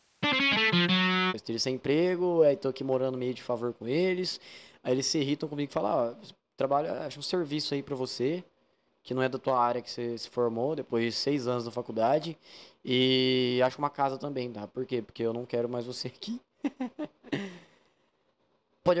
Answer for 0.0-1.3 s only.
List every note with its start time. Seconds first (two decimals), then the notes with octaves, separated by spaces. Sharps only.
0.24 D4
0.33 C4
0.40 C#4
0.51 G#3
0.57 A3
0.73 F3
0.89 F#3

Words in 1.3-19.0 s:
Eu esteja sem emprego, aí tô aqui morando meio de favor com eles, aí eles se irritam comigo e falam, ó, trabalho, acho um serviço aí para você, que não é da tua área que você se formou, depois de seis anos na faculdade. E acho uma casa também, tá? Por quê? Porque eu não quero mais você aqui. Pode